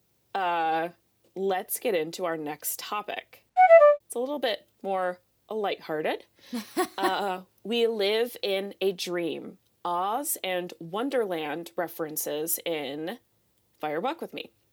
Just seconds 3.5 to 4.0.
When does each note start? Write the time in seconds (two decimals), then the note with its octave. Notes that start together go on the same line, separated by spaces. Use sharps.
3.57 F#5
3.68 E5
3.80 D5